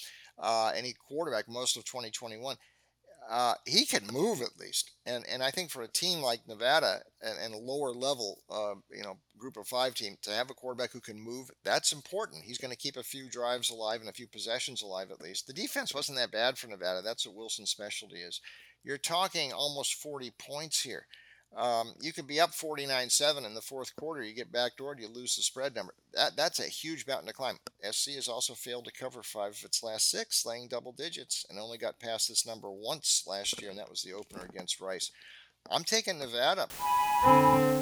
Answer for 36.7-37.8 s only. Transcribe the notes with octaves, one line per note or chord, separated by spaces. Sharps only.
G#5 B5
D3 C4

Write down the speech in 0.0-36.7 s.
uh, and he quarterbacked most of 2021 uh, he can move at least. And and I think for a team like Nevada and, and a lower level, uh, you know, group of five team to have a quarterback who can move, that's important. He's going to keep a few drives alive and a few possessions alive at least. The defense wasn't that bad for Nevada. That's what Wilson's specialty is. You're talking almost 40 points here. Um, you could be up 49-7 in the fourth quarter. You get backdoored, you lose the spread number. That that's a huge mountain to climb. SC has also failed to cover five of its last six, laying double digits, and only got past this number once last year, and that was the opener against Rice. I'm taking Nevada